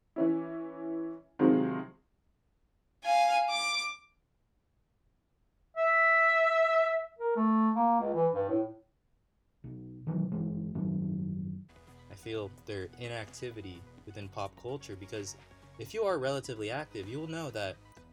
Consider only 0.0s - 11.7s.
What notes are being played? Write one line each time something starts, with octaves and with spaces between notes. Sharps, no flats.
E3 C#4 E4
C3 D#3 F3 F#3 G#3 C4
F5 G#5
D6
E5
A#4
A3
A#3
C#2
E3
G2
A2
B1
B2 D#3 E3 F#3
G1 E3 G#3
F#1 G#2 D#3 F#3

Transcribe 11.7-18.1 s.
I feel, their inactivity within pop culture. Because if you are relatively active, you will know that